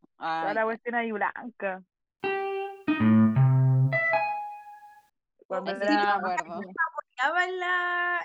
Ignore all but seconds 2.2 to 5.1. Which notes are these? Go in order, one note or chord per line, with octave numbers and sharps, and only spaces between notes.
G4
D#4
A2
C3
E5
G#5